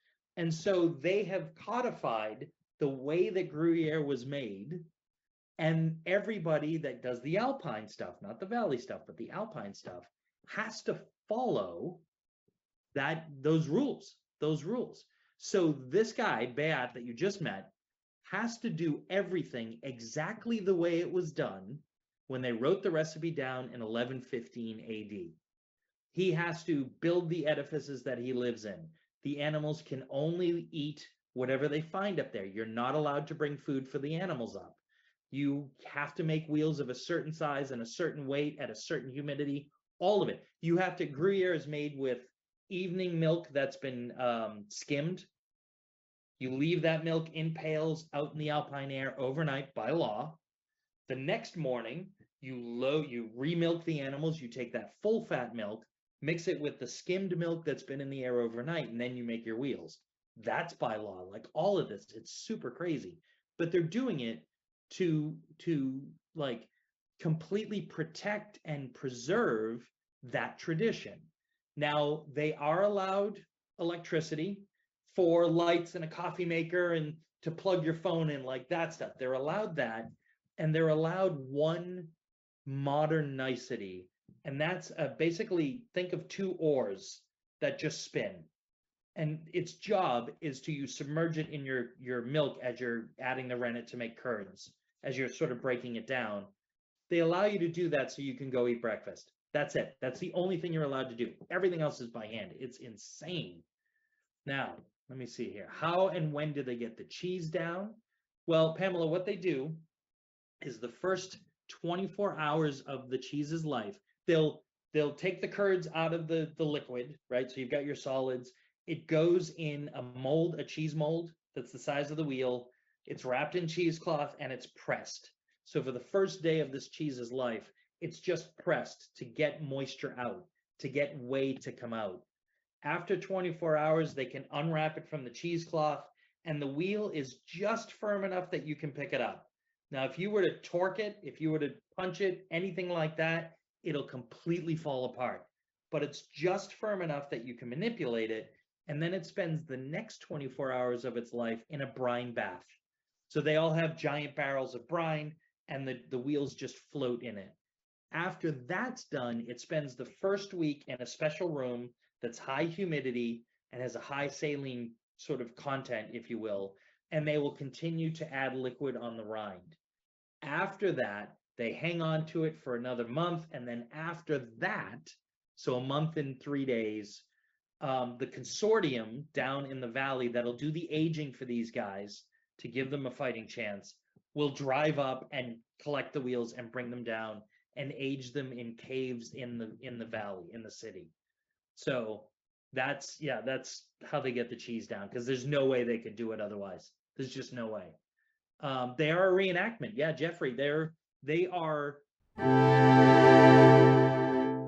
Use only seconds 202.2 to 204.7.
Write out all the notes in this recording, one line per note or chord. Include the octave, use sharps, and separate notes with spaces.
C3 E4 G4 A4